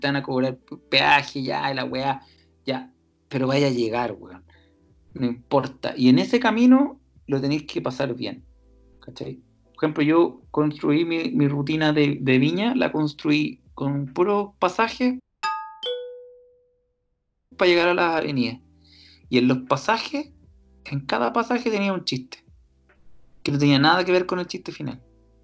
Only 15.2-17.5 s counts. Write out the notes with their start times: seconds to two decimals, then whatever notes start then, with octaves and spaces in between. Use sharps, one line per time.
15.43 A5 D#6 G#6
15.83 B4 G7